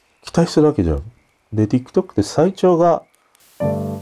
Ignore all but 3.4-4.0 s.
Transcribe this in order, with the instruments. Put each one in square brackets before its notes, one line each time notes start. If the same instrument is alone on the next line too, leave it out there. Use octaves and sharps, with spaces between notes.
[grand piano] G2 D3 A3 D5